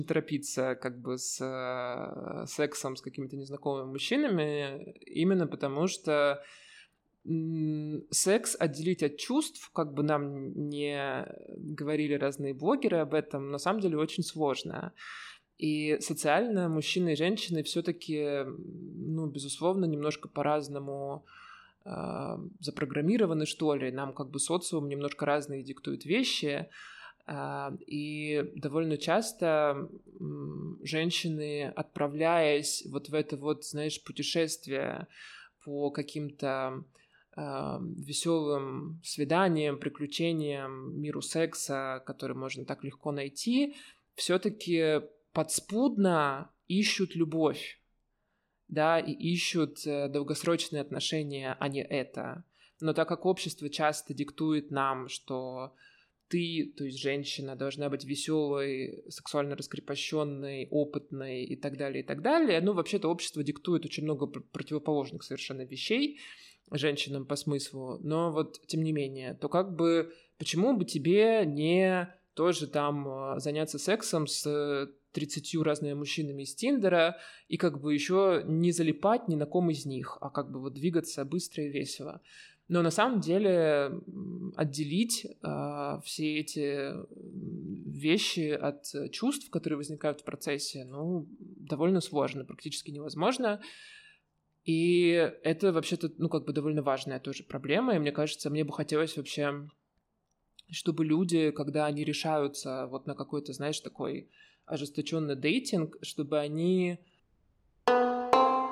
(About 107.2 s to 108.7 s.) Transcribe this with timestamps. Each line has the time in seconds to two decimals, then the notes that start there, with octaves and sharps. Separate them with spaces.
107.88 B3
108.33 C4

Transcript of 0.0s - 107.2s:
торопиться как бы с э, сексом с какими-то незнакомыми мужчинами, именно потому что секс отделить от чувств, как бы нам не говорили разные блогеры об этом, на самом деле очень сложно. И социально мужчины и женщины все-таки, ну, безусловно, немножко по-разному э, запрограммированы, что ли. Нам как бы социум немножко разные диктует вещи. Э, и довольно часто женщины, отправляясь вот в это вот, знаешь, путешествие по каким-то веселым свиданиям, приключениям, миру секса, который можно так легко найти, все-таки подспудно ищут любовь, да, и ищут э, долгосрочные отношения, а не это. Но так как общество часто диктует нам, что ты, то есть женщина, должна быть веселой, сексуально раскрепощенной, опытной и так далее, и так далее. Ну, вообще-то общество диктует очень много противоположных совершенно вещей женщинам по смыслу, но вот тем не менее, то как бы почему бы тебе не тоже там а, заняться сексом с 30 разными мужчинами из Тиндера и как бы еще не залипать ни на ком из них, а как бы вот двигаться быстро и весело. Но на самом деле отделить э, все эти вещи от чувств, которые возникают в процессе, ну, довольно сложно, практически невозможно. И это вообще-то, ну, как бы довольно важная тоже проблема. И мне кажется, мне бы хотелось вообще, чтобы люди, когда они решаются вот на какой-то, знаешь, такой ожесточенный дейтинг, чтобы они,